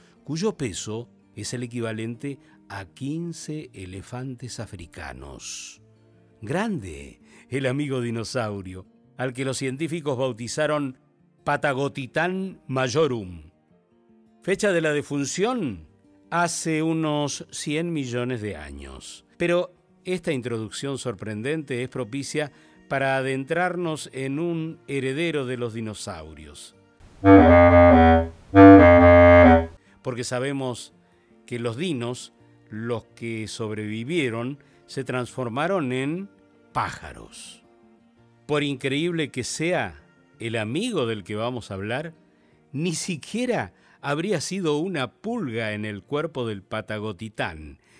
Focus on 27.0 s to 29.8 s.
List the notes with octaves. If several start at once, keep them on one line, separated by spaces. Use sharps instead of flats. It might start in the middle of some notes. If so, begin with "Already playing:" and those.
G2
E2
F2
F2
E2
G2
F2
F2
E2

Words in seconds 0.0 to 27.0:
cuyo peso es el equivalente a 15 elefantes africanos. Grande, el amigo dinosaurio, al que los científicos bautizaron Patagotitan majorum. Fecha de la defunción, hace unos 100 millones de años. Pero esta introducción sorprendente es propicia para adentrarnos en un heredero de los dinosaurios,